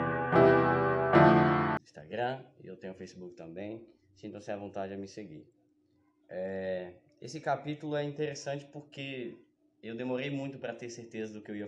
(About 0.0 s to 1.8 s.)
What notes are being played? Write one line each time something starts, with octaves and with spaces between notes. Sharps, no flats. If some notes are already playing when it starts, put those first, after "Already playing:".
Already playing: E2 C3 E3 B3
E2 C3 G3 B3 E4
F2 D3 F3 A3 E4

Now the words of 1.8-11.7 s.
Instagram e eu tenho o Facebook também. Sintam-se à vontade a me seguir. É, esse capítulo é interessante porque eu demorei muito para ter certeza do que eu ia